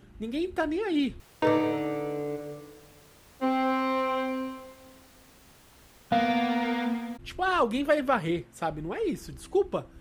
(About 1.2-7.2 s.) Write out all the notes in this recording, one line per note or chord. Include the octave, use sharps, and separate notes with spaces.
D3 D#4 A4 B4
C4
A#3 B3 F5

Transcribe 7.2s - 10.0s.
Tipo, ah, alguém vai varrer, sabe? Não é isso, desculpa.